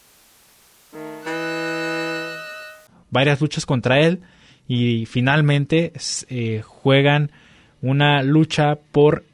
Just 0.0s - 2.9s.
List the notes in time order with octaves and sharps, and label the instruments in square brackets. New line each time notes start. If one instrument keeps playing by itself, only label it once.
[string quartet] D#3 A3
[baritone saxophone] E3 [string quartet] D#5 E6 F#6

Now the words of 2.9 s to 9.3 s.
varias luchas contra él y finalmente eh, juegan una lucha por